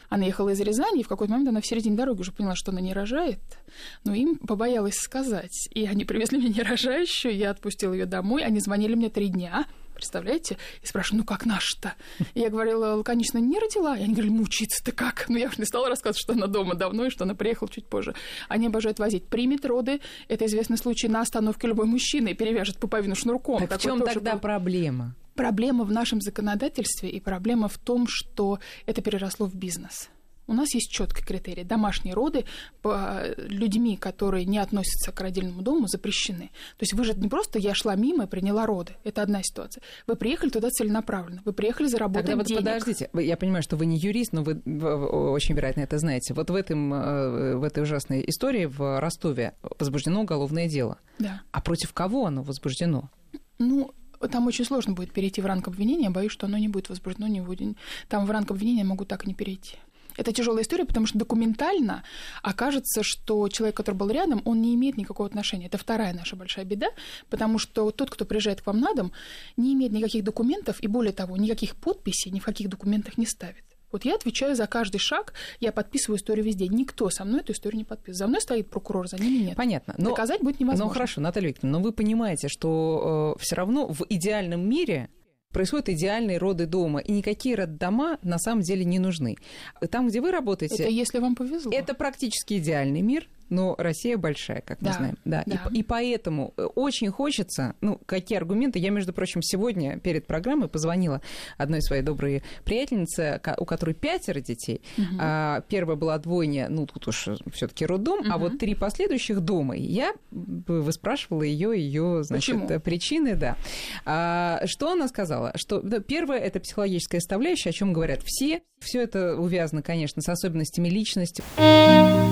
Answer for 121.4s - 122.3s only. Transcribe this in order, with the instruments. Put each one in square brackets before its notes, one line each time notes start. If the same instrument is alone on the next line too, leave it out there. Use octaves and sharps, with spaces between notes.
[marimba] A2 [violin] D#4
[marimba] F#3 B3
A2